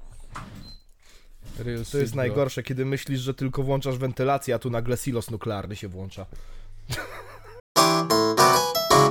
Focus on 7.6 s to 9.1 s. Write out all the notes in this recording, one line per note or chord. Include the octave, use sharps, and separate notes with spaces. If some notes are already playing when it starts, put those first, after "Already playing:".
E3 D4 G4 C#5 C6 D#6
A2 C6
C3 F#3 G3 B3 G4 B4
B4 G#5
E5
C#3 F#3 G#3 D4 E4 F#4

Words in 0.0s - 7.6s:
Real To jest najgorsze, kiedy myślisz, że tylko włączasz wentylację, a tu nagle silos nuklearny się włącza.